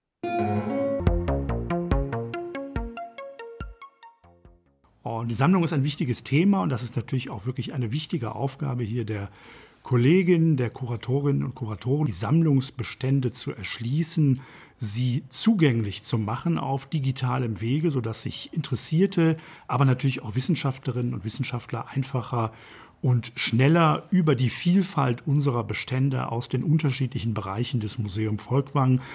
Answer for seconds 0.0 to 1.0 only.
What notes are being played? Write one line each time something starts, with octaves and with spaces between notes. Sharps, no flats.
F4
G#2
D2
C#4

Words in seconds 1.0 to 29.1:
Und die Sammlung ist ein wichtiges Thema und das ist natürlich auch wirklich eine wichtige Aufgabe hier der Kolleginnen, der Kuratorinnen und Kuratoren, die Sammlungsbestände zu erschließen, sie zugänglich zu machen auf digitalem Wege, sodass sich Interessierte, aber natürlich auch Wissenschaftlerinnen und Wissenschaftler einfacher und schneller über die Vielfalt unserer Bestände aus den unterschiedlichen Bereichen des Museum Volkwang,